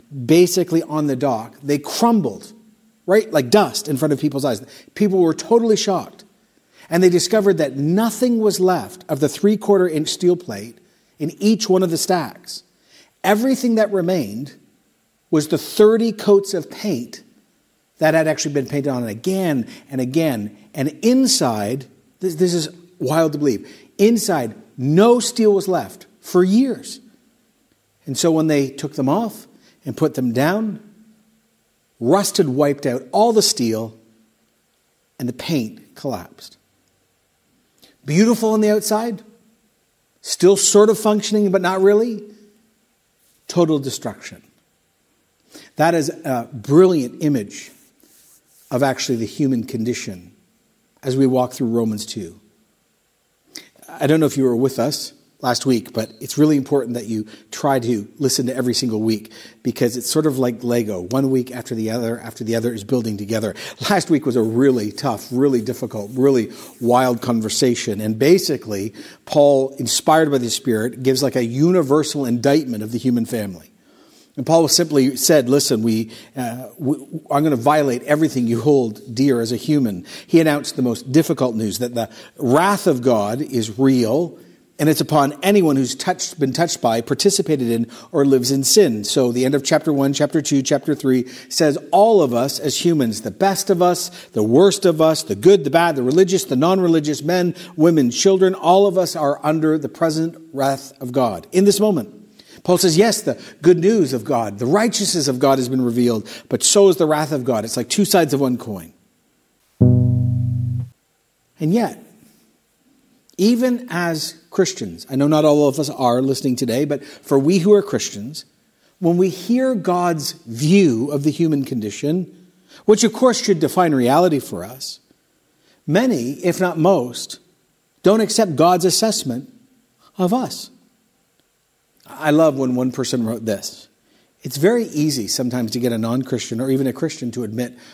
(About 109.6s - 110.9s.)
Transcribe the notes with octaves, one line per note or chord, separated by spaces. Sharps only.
G2 B2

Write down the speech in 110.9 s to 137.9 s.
And yet, even as Christians, I know not all of us are listening today, but for we who are Christians, when we hear God's view of the human condition, which of course should define reality for us, many, if not most, don't accept God's assessment of us. I love when one person wrote this. It's very easy sometimes to get a non Christian or even a Christian to admit